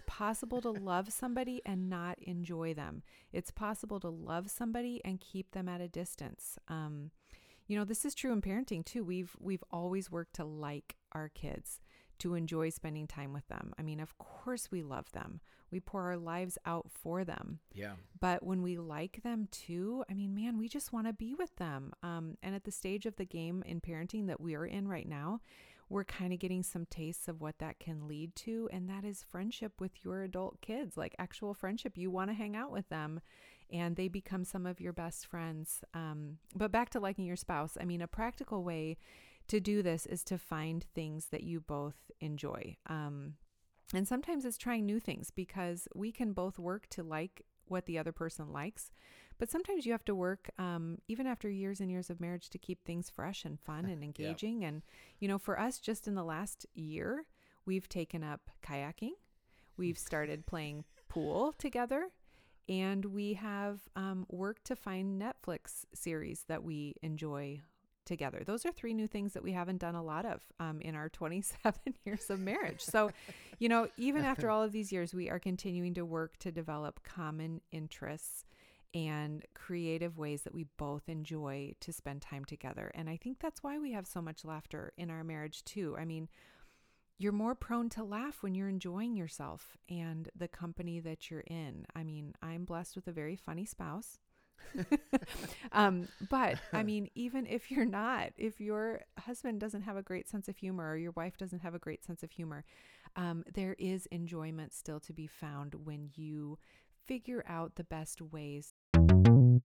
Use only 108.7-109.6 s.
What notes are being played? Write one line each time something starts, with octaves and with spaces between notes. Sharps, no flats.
E2
F#2
A#2
C#3
B2